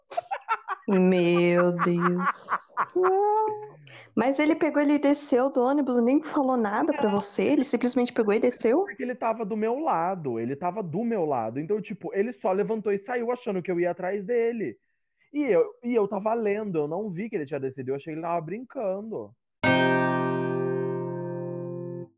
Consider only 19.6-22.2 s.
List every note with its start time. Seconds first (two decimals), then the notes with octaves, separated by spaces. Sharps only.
19.64 C3 F3 D#4 G4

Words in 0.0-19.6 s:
Meu Deus. Mas ele pegou, ele desceu do ônibus, nem falou nada pra você. Ele simplesmente pegou e desceu. Porque ele tava do meu lado, ele tava do meu lado. Então, tipo, ele só levantou e saiu achando que eu ia atrás dele. E eu, e eu tava lendo, eu não vi que ele tinha descido, eu achei que ele tava brincando.